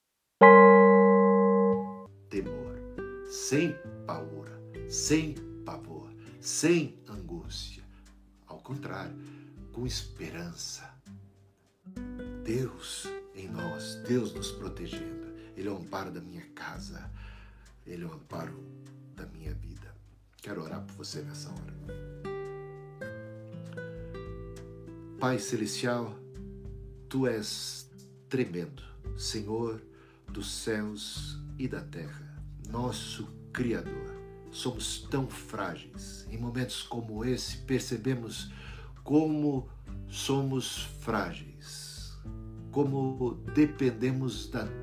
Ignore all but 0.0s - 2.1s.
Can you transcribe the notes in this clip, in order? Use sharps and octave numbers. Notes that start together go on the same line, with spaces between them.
G3 A#4 C#5 G#5 C6 B6